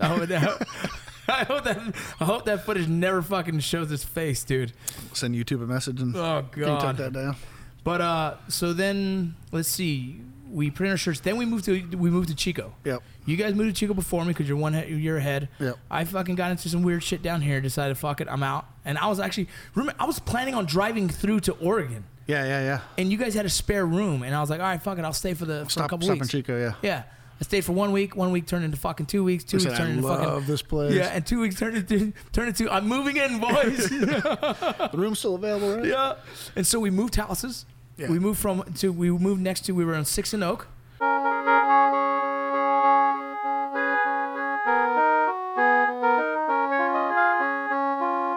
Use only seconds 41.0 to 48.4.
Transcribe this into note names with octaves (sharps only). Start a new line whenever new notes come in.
C#4 A#4
A#4
G#4
A#4
C#4
C#5
G#4 C#5
C#4
G#4
C#4
G#4
C#4
G#4 B4
C#4
G#4
B3 A#4
D#4
F#4
B3 G#4
B3
A#4
D#4
C#4 A#4
C#5
F4
D#5
G#4
F5
C#4
C#4
F4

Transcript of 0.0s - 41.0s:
I hope that. I hope that I hope that footage never fucking shows his face, dude. send YouTube a message and Oh can you take god. that down. But uh, so then let's see. We print our shirts. Then we moved to we moved to Chico. Yep. You guys moved to Chico before me because you're one he- year ahead. Yep. I fucking got into some weird shit down here. Decided fuck it, I'm out. And I was actually remember I was planning on driving through to Oregon, Yeah, yeah, yeah. and you guys had a spare room, and I was like, all right, fuck it, I'll stay for the for a Stop, couple stop in weeks. Chico, yeah. Yeah. I stayed for one week. One week turned into fucking two weeks. Two I weeks said, turned I into love fucking this place. yeah, and two weeks turned into turned into I'm moving in, boys. The room's still available, right? Yeah. And so we moved houses. Yeah. We moved from to we moved next to we were on Sixth and Oak,